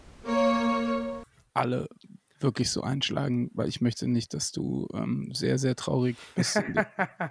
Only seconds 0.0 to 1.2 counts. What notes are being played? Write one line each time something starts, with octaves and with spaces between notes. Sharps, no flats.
A#3 C#5